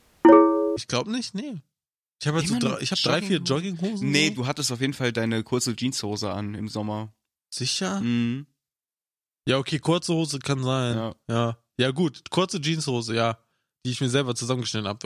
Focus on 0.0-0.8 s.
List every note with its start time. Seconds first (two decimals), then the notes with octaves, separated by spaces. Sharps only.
0.25 E4
0.29 C#5
0.32 G#4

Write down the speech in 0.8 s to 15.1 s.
Ich glaube nicht, nee. Ich habe halt so drei, ich habe drei, vier Jogginghose? Jogginghosen. Nee, so. du hattest auf jeden Fall deine kurze Jeanshose an im Sommer. Sicher? Mhm. Ja, okay, kurze Hose kann sein. Ja. Ja. Ja, gut, kurze Jeanshose, ja. Die ich mir selber zusammengeschnitten habe.